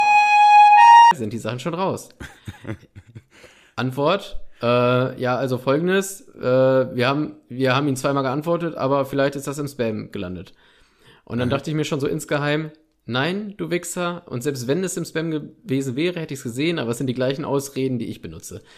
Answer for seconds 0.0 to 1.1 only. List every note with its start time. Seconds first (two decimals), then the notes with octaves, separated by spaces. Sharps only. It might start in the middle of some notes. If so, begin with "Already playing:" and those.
Already playing: G#5
0.76 A#5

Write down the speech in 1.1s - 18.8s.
Sind die Sachen schon raus? Antwort. Äh, ja, also folgendes. Äh, wir, haben, wir haben Ihnen zweimal geantwortet, aber vielleicht ist das im Spam gelandet. Und dann dachte ich mir schon so insgeheim, nein, du Wichser. Und selbst wenn es im Spam gewesen wäre, hätte ich es gesehen, aber es sind die gleichen Ausreden, die ich benutze.